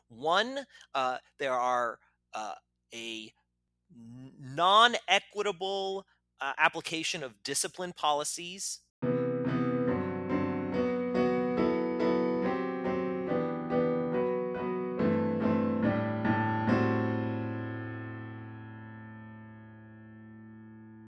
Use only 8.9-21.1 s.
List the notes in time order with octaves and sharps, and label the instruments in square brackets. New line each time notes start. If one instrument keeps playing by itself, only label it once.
[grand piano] C3 E3 B3
C3 E3 B3
G2 D3 F#3 C4
G2 D3 F#3 C4
F#3 B3 F#4
F#3 B3 F#4
F#3 B3 E4 A4
F#3 B3 E4 A4
F#3 C4 G4
F#3 C4 G4
E3 B3 D4 G4
E3 B3 D4 G4
F#3 B3 F#4 B4
F#3 B3 F#4 B4
G2 E3 A3 C4
G2 E3 A3 C4
A2 G3 D4 G4
A2 G3 D4 G4
A2 G3 C4 F#4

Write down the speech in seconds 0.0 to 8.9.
One, uh, there are uh, a non equitable uh, application of discipline policies